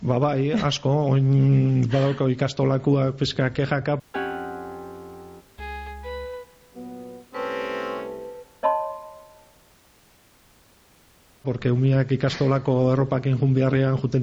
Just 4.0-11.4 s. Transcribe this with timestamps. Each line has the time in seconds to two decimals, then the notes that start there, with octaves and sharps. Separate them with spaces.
4.14 F2 C#4 G4 F#5 G#5 F6
5.58 C#2 G#4
6.04 B4 B5
6.73 A#2 F#3 B3
7.34 C2 A3 C4 C#4 G4 B4 A5
8.63 C#5 D#5 A5 B5 C6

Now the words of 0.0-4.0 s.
Ba bai, asko, oin badauko ikastolakua pizka kejaka,